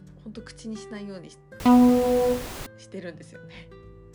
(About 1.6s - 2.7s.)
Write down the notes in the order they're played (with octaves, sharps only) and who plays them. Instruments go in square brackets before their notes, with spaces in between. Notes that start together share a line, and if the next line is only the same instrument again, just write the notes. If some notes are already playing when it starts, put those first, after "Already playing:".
[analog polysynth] B3